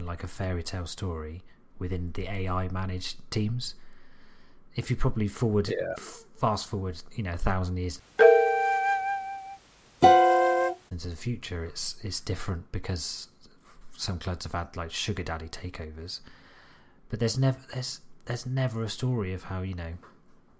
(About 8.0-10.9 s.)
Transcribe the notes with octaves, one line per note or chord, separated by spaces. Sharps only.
A4 A#4 E5 G5
F4 B4 C5 F#5